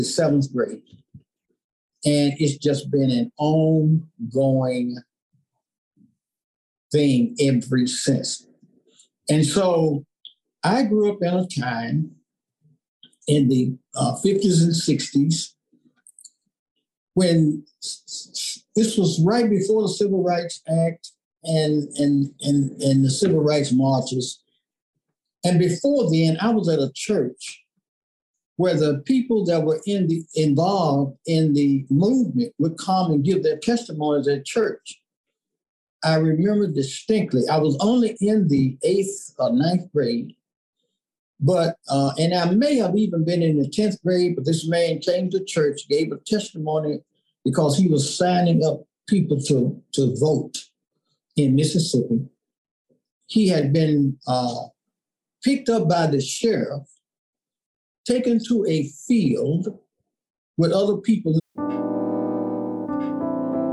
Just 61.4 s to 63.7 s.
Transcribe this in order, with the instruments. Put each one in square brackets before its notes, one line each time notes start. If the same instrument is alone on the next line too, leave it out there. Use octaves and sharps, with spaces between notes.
[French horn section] A#2 G3 B3 D#4 [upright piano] D4
[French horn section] A2 E3 G3 C4 [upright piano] D4
[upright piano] E4
E4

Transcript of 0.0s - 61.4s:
seventh grade. And it's just been an ongoing thing ever since. And so I grew up in a time in the uh, 50s and 60s when this was right before the Civil Rights Act and, and, and, and the Civil Rights marches. And before then, I was at a church where the people that were in the involved in the movement would come and give their testimonies at church. I remember distinctly. I was only in the eighth or ninth grade, but, uh, and I may have even been in the 10th grade, but this man came to church, gave a testimony because he was signing up people to, to vote in Mississippi. He had been uh, picked up by the sheriff, taken to a field with other people